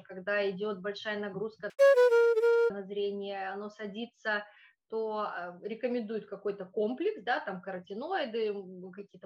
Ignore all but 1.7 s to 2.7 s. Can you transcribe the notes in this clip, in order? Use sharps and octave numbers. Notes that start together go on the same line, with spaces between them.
C#5
B4
A#4
A4
A#4